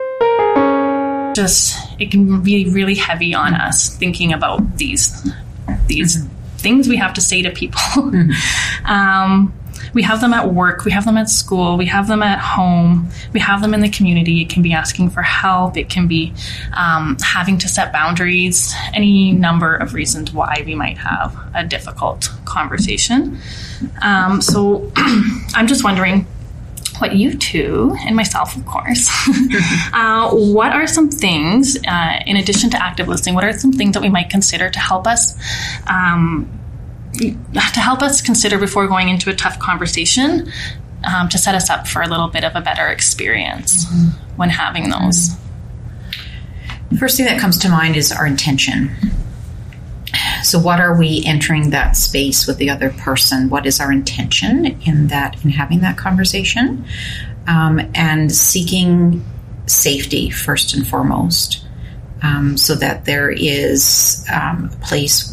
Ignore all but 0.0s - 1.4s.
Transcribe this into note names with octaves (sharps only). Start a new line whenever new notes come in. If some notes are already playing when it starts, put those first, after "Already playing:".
Already playing: C5
A#4
G#4
C#4